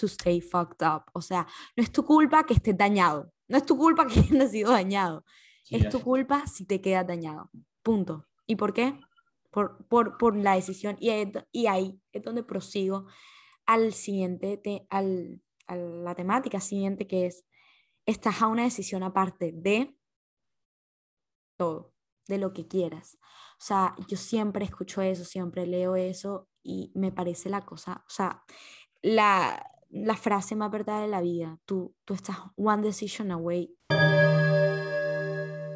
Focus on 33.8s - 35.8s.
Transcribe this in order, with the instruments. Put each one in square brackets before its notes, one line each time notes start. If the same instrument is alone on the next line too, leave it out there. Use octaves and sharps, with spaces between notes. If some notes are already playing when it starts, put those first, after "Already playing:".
[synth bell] D#3 G4 D5 G#6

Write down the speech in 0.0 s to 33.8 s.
to stay fucked up. O sea, no es tu culpa que estés dañado, no es tu culpa que hayas sido dañado, es tu culpa si te quedas dañado. Punto. ¿Y por qué? Por, por, por la decisión. Y, y ahí es donde prosigo al siguiente, te, al, a la temática siguiente que es, estás a una decisión aparte de todo de lo que quieras. O sea, yo siempre escucho eso, siempre leo eso y me parece la cosa, o sea, la, la frase más verdad de la vida, tú, tú estás one decision away